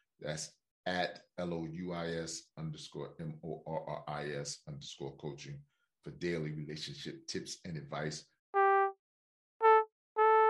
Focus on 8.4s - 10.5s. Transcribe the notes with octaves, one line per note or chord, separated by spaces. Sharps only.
G4
A4
A4